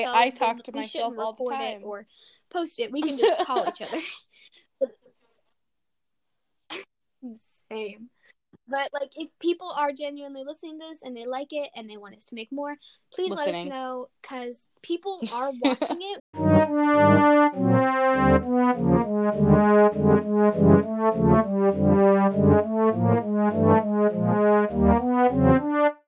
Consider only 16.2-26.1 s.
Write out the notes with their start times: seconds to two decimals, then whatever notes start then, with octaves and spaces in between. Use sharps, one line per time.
16.36 G2 D#3 F#3 D#4
16.66 D4
16.95 G#2 D#3 G3
17.54 A#2 F#3 C4
18.15 D#2 D3 G3
18.44 B3
18.74 D#2 C#3 F3 A#3
19.04 G#3
19.33 D#2 D3 G3 G#3
19.93 F2 D3 G3 G#3
20.23 G#3
20.53 F#2 C#3 E3 G3 G#3
20.83 A3
21.13 D#2 C#3 F3 A3
21.42 G3
21.72 F2 D3 F3 G3
22.32 F#2 D3 G3 G#3
22.62 A3
22.91 A2 F3 A#3
23.22 G#3
23.51 G2 E3 G3 A3
23.81 G#3
24.11 A#2 F3 G#3
24.70 D#2 D#3 G3 A#3
25.00 B3
25.30 E2 C#3 F#3 C4
25.60 D4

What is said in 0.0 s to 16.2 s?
I talk to myself all the time. It or post it. We can just call each other. Same. But like, if people are genuinely listening to this and they like it and they want us to make more, please let us know because people are watching it.